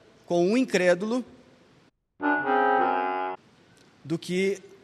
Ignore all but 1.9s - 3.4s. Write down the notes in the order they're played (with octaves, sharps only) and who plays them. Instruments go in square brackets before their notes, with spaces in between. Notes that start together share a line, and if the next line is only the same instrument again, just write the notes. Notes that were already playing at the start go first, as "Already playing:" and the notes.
[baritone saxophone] F#2 [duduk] D4
[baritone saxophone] C#3 [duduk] C4
[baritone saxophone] F#2